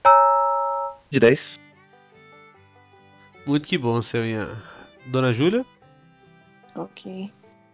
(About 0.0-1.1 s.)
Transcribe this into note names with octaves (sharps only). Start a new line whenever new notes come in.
C#5 G#5 A#5 E6